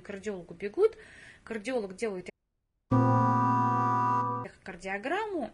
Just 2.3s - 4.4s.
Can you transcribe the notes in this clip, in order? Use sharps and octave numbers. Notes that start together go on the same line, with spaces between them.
A#2 A3 B3 C4 G4